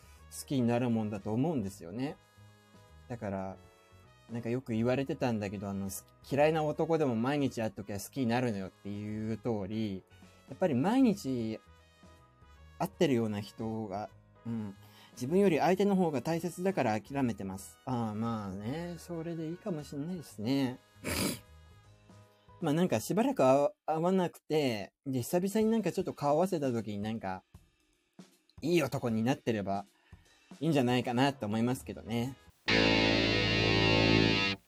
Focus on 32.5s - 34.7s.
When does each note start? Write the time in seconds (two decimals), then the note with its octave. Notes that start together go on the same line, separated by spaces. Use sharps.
32.69 A1 G2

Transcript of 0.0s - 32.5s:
好きになるもんだと思うんですよね。だから、なんかよく言われてたんだけど、あの、嫌いな男でも毎日会っときゃ好きになるのよっていう通り、やっぱり毎日会ってるような人が、うん、自分より相手の方が大切だから諦めてます。ああ、まあね、それでいいかもしんないですね。まあなんかしばらく会わなくて、で、久々になんかちょっと顔合わせた時になんか、いい男になってればいいんじゃないかなって思いますけどね。